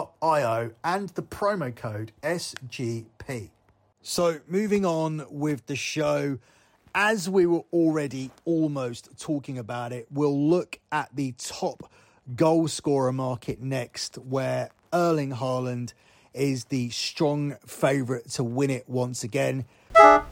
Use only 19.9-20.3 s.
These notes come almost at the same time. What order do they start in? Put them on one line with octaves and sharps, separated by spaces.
E5 G#4 D4